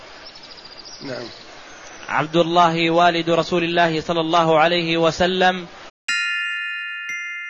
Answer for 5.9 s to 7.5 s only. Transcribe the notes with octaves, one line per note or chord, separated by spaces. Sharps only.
F6 A6 A#6 C7 D#7 F7
C7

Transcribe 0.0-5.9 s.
نعم. عبد الله والد رسول الله صلى الله عليه وسلم